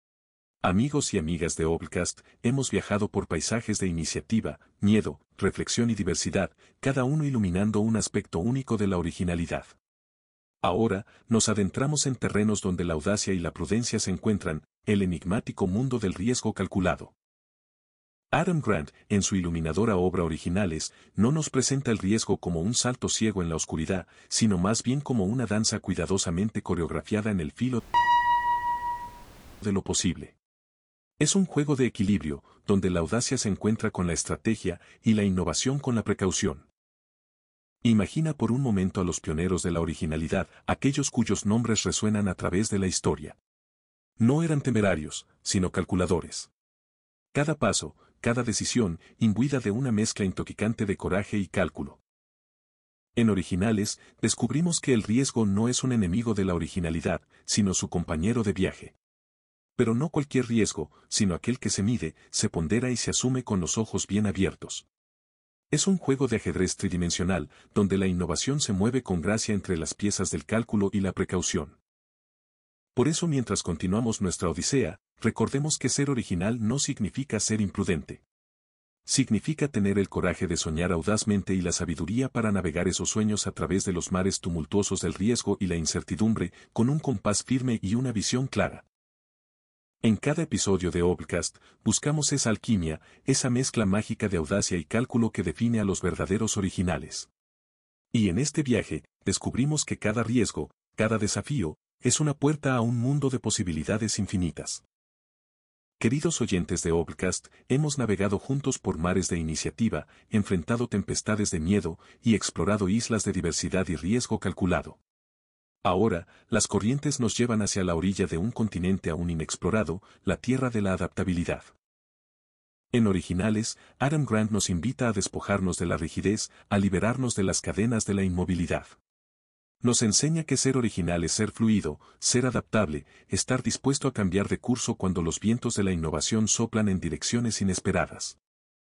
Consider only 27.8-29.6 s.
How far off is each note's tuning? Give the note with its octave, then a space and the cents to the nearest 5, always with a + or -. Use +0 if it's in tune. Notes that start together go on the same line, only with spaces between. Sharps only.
A#5 +45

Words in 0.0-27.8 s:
Amigos y amigas de Obcast, hemos viajado por paisajes de iniciativa, miedo, reflexión y diversidad, cada uno iluminando un aspecto único de la originalidad. Ahora, nos adentramos en terrenos donde la audacia y la prudencia se encuentran, el enigmático mundo del riesgo calculado. Adam Grant, en su iluminadora obra Originales, no nos presenta el riesgo como un salto ciego en la oscuridad, sino más bien como una danza cuidadosamente coreografiada en el filo